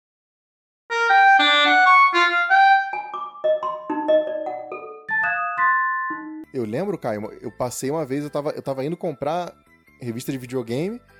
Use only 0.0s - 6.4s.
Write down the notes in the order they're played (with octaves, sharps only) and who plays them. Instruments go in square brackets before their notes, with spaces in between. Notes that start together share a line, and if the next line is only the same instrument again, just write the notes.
[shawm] A#4
G5
D4
F#5
C#6
F4
F5
G5
[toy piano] G#5
D6
D#5
C6
D#4
D#5
D5
F#5
A4
[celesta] A5 A6
F5 D#6 F#6 G#6 E7
C6 F#6 A6 B6
D#4